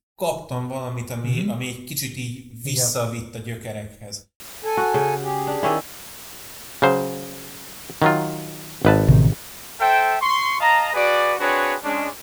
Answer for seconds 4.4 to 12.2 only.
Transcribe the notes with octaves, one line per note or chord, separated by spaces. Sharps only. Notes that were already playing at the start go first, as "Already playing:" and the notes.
A4 G#5
F#4
C#3
G4 G#4
D4
D#3 C#4 E4
C#3 F#3 C5
D#3 F#3 F4
G#1 B4 A5
A1 C3 D#3
A4 C5 E5 G5
C6 C#6
D#5 F5 A5 A#5
F#4 G#4 B4 D5
C4 D4 F#4 G#4 B4 C#5
G#3 C#4 D4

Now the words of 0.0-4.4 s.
kaptam valamit, ami, uh-huh. ami egy kicsit így visszavitt a gyökerekhez.